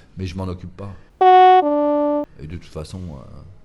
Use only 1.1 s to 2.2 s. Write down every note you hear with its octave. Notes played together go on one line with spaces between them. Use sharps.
F#4
D4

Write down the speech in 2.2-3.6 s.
Et de toute façon, euh,